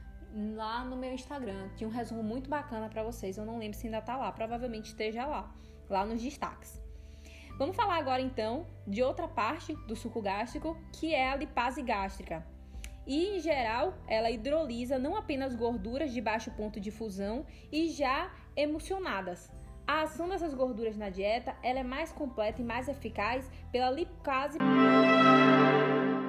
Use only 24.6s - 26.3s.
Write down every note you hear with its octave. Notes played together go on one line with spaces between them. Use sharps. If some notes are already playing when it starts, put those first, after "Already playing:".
Already playing: D3 G3 C4
E5
D3 G3 C4